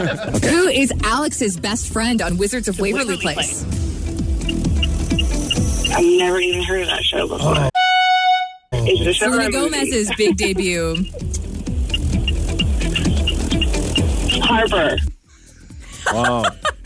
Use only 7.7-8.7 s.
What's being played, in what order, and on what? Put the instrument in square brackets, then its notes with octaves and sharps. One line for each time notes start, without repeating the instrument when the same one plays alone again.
[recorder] F#5